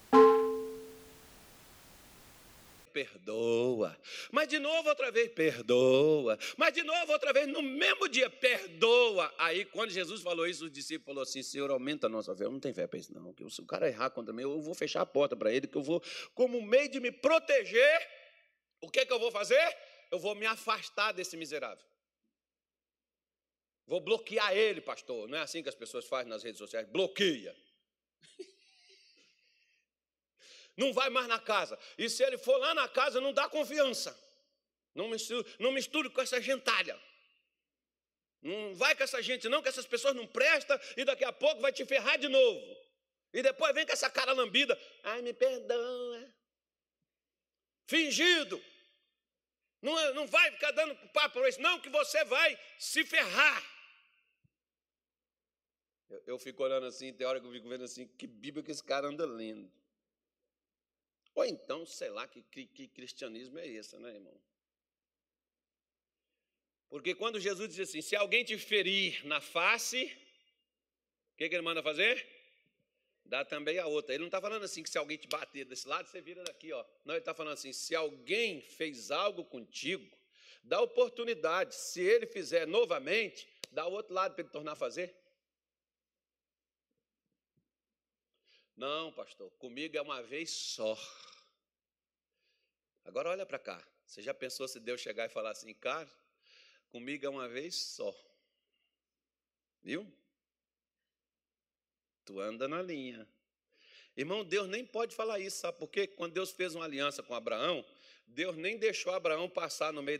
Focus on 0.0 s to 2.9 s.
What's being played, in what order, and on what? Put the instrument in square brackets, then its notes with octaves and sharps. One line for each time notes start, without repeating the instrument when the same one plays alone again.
[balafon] C4 A4 G#5 C6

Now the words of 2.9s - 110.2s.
perdoa. Mas de novo, outra vez, perdoa. Mas de novo, outra vez, no mesmo dia, perdoa. Aí, quando Jesus falou isso, os discípulos falaram assim: Senhor, aumenta a nossa fé. Eu não tenho fé para isso, não. Se o cara errar contra mim, eu vou fechar a porta para ele, que eu vou, como meio de me proteger, o que, que eu vou fazer? Eu vou me afastar desse miserável. Vou bloquear ele, pastor. Não é assim que as pessoas fazem nas redes sociais? Bloqueia. Não vai mais na casa. E se ele for lá na casa, não dá confiança. Não misture, não misture com essa gentalha. Não vai com essa gente, não, que essas pessoas não prestam e daqui a pouco vai te ferrar de novo. E depois vem com essa cara lambida. Ai, me perdoa. Fingido. Não, é, não vai ficar dando papo para isso, não, que você vai se ferrar. Eu, eu fico olhando assim, tem hora que eu fico vendo assim, que Bíblia que esse cara anda lendo. Ou então, sei lá, que, que, que cristianismo é esse, né, irmão? Porque quando Jesus diz assim, se alguém te ferir na face, o que, que ele manda fazer? Dá também a outra. Ele não está falando assim que se alguém te bater desse lado, você vira daqui, ó. Não, ele está falando assim: se alguém fez algo contigo, dá oportunidade. Se ele fizer novamente, dá o outro lado para ele tornar a fazer. Não, pastor, comigo é uma vez só. Agora olha para cá. Você já pensou se Deus chegar e falar assim, cara, comigo é uma vez só. Viu? Tu anda na linha. Irmão, Deus nem pode falar isso, sabe por quê? Quando Deus fez uma aliança com Abraão, Deus nem deixou Abraão passar no meio